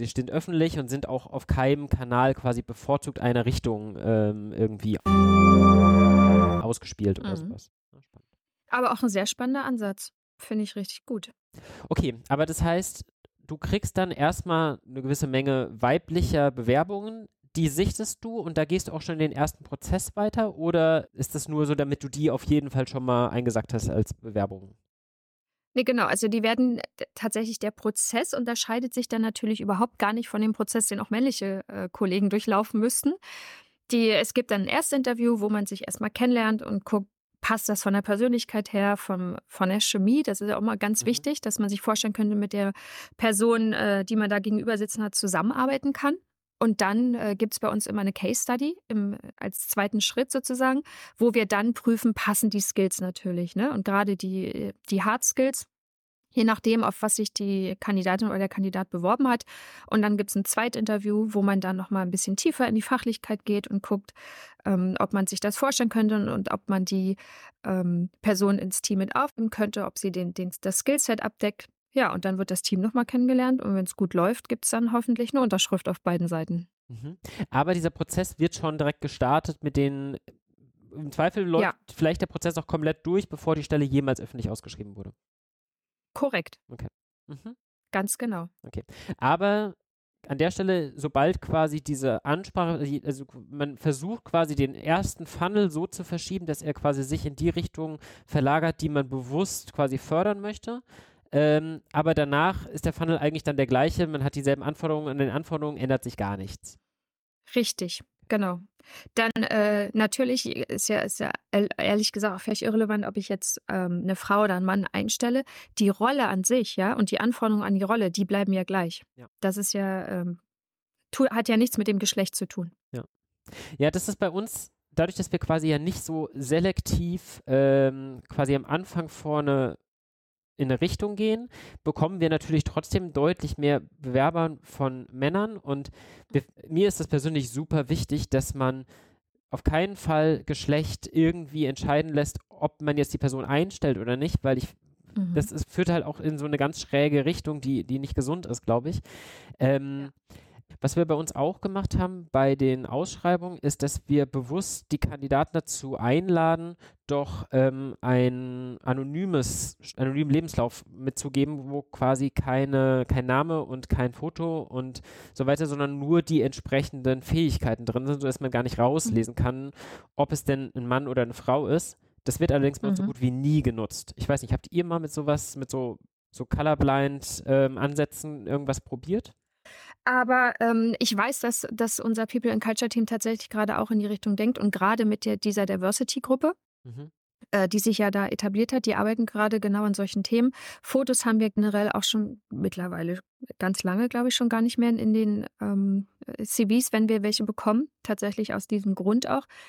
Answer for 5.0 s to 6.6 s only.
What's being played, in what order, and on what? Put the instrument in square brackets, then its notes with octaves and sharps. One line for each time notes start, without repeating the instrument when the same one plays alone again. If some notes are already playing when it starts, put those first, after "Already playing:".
[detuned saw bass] F2 [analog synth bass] G3 [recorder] D6